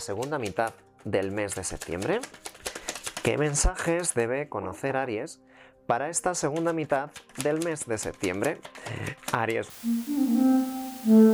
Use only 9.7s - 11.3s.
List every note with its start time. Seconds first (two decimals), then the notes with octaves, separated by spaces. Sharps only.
9.83 A#3
10.07 D4
10.17 C4
10.26 A#3
10.35 C4
11.04 A3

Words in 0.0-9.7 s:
segunda mitad del mes de septiembre? ¿Qué mensajes debe conocer Aries para esta segunda mitad del mes de septiembre? Aries,